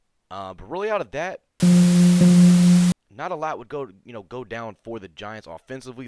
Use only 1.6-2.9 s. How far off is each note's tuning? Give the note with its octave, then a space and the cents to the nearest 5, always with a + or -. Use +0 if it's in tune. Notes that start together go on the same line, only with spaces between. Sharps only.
F3 +20
F3 +25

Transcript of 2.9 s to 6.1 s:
not a lot would go you know go down for the Giants offensively.